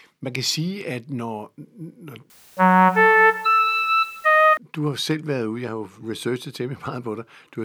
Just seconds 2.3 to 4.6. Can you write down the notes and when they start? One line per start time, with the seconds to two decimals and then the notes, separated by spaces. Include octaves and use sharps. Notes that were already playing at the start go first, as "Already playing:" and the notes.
2.58 F#3
2.95 A4
3.45 E6
4.25 D#5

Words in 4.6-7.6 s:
du har selv været ude, jeg har jo researchet temmelig meget på dig, du har